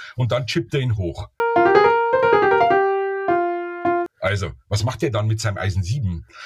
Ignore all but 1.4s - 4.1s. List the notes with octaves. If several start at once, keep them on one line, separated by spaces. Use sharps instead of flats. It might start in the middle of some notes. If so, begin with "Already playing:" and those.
Already playing: A#4
F4
G4
G#4
A#4
C5
A#4
G#4
G4
A#4
F5
G4
F4
F4